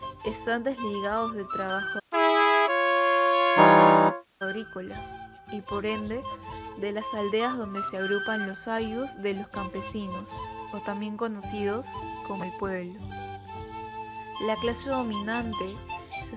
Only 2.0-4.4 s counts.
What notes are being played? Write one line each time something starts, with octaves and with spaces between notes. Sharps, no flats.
E4 G#4
F4 C#5
E3 G3 D#4